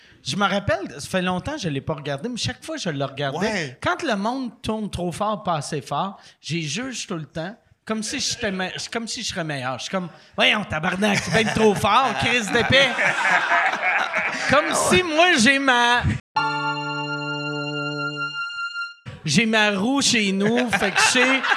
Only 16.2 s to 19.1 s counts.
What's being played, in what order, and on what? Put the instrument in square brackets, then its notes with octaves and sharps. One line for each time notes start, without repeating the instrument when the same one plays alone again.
[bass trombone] D3 [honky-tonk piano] A5 C#6 D6 [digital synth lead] F6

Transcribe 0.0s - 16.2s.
Je me rappelle, ça fait longtemps que je ne l'ai pas regardé, mais chaque fois que je le regardais, Ouais. quand le monde tourne trop fort, pas assez fort, j'ai juge tout le temps. Comme si, me- comme si je serais meilleur. Je suis comme, voyons, tabarnak, c'est bien trop fort, crise d'épée. Comme si moi, j'ai ma,